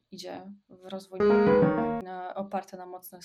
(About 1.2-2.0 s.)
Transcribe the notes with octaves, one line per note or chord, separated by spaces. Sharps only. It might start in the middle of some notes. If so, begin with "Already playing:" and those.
Already playing: G#3
A#3 A#4
D#3 B4
D#3 C#5
A#3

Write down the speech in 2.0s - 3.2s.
na, oparty na mocnych